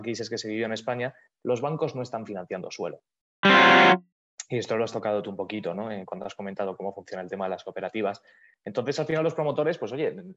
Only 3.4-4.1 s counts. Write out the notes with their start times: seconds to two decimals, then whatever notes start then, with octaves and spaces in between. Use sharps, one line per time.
3.45 G3
3.50 C4
3.54 F4
3.59 F#3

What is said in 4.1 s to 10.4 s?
Y esto lo has tocado tú un poquito, ¿no? Eh, cuando has comentado cómo funciona el tema de las cooperativas. Entonces, al final los promotores, pues oye,